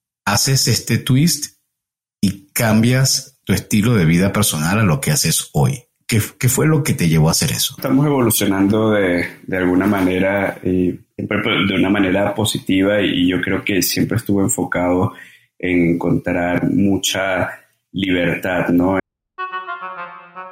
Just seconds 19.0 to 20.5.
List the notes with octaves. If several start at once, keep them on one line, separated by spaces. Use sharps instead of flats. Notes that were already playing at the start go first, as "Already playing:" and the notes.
F#4
F#4
F4
F#3
F3
F#3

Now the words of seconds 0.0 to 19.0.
haces este twist y cambias tu estilo de vida personal a lo que haces hoy? ¿Qué, fue lo que te llevó a hacer eso? Estamos evolucionando de, de alguna manera, y de una manera positiva y yo creo que siempre estuve enfocado en encontrar mucha libertad, ¿no?